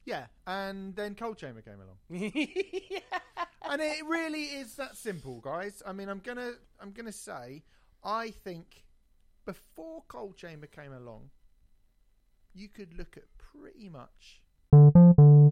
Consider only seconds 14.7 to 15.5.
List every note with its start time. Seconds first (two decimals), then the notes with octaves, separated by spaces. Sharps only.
14.73 D3
14.95 F3
15.18 D3